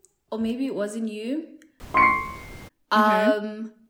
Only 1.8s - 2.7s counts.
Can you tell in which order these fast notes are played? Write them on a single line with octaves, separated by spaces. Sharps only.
C6 C#7 C#6 C7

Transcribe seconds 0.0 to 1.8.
or maybe it wasn't you.